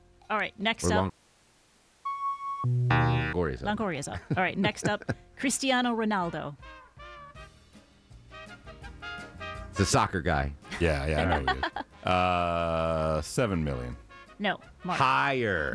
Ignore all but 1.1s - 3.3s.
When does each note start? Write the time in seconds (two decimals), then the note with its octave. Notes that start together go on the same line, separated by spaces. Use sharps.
2.05 C#6
2.64 B2
2.90 D#2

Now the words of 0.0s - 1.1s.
All right. Next Or up.